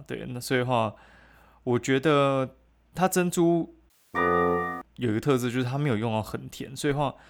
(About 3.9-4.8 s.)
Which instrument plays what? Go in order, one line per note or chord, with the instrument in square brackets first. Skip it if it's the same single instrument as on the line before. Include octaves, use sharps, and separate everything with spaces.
[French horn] F2 [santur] B3 A#5 D6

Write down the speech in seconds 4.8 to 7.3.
有一个特质，就是它没有用到很甜。所以话，